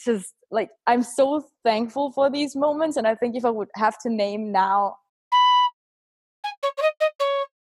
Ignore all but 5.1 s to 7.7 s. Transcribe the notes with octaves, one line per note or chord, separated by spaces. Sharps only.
B5
G#5
C#5
C#5
D#5
D#5
C#5